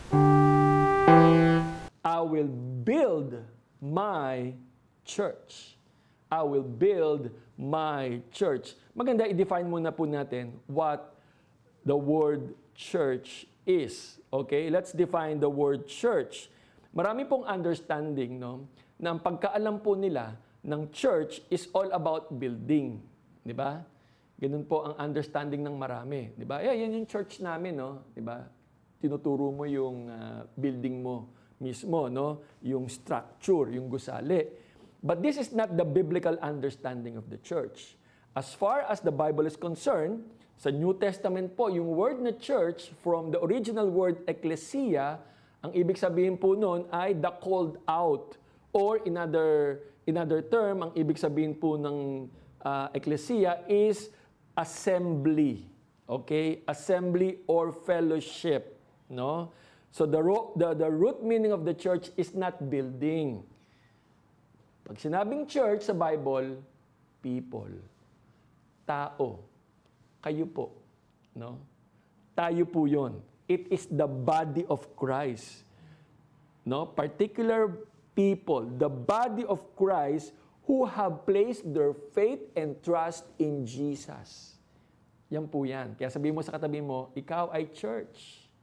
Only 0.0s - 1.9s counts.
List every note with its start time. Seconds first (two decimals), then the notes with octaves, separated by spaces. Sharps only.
0.13 D3 G4
1.08 E3 C5 G5